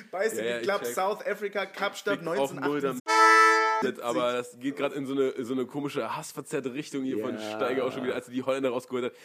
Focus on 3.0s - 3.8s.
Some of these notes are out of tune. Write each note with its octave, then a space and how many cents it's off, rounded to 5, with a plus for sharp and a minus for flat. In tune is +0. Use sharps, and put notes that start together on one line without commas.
E4 +0 A4 +0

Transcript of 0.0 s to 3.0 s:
Bicycle Ja, ja, Club check. South Africa Kapstadt Kriegt auch null 1978.